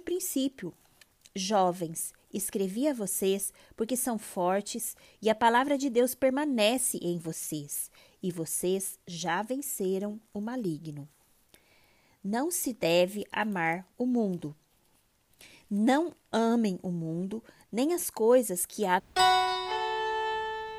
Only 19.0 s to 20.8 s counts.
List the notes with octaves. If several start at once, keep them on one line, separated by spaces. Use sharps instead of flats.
F#4 F#5 B5
A4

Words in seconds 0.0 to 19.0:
o princípio. Jovens, escrevi a vocês porque são fortes e a palavra de Deus permanece em vocês, e vocês já venceram o maligno. Não se deve amar o mundo. Não amem o mundo, nem as coisas que há